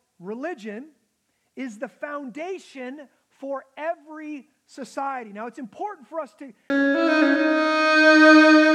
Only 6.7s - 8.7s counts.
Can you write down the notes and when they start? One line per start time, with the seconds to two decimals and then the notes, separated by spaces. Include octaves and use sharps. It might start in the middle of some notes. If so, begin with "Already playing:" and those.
Already playing: C#4
6.95 E4
7.08 D#4
7.22 C#4
7.35 D#4